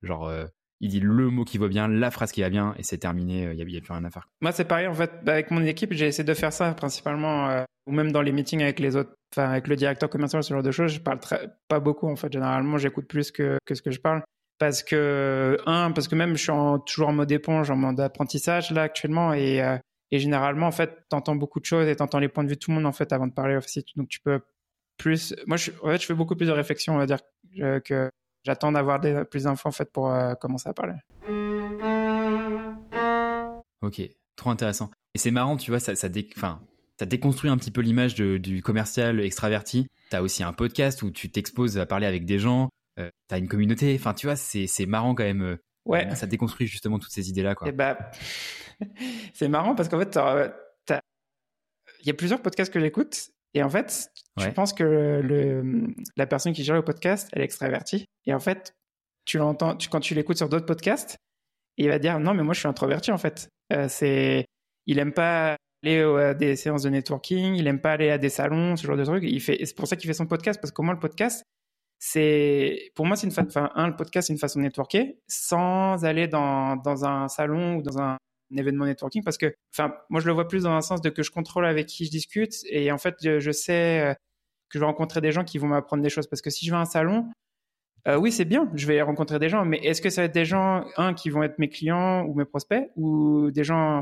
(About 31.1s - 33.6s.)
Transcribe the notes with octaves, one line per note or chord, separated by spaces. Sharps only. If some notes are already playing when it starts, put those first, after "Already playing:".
G#3
A3
A#3